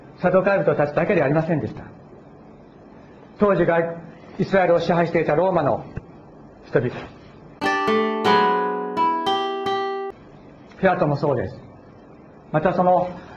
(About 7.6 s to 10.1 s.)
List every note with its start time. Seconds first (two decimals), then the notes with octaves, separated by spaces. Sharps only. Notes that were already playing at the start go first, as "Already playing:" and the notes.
7.61 D4 G4 D5
7.87 A3
8.25 F#3 G#3 B3 C5
8.97 E4
9.26 G4
9.66 G4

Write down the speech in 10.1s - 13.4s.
ピラトもそうです。またその